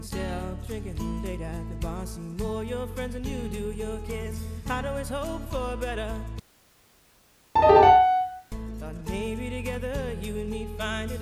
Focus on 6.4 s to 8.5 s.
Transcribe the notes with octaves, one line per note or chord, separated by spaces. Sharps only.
A5
D#5
G4
A5
F#5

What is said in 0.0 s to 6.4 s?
Of drinking late at the bar, see more your friends than you do your kids. I'd always hope for better.